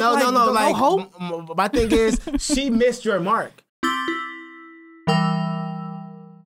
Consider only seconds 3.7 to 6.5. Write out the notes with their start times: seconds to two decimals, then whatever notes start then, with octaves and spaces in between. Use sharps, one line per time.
3.83 C4 E4 D6 E6 A6 G7
4.08 E4
5.07 E3 G3 A#4 G5 E6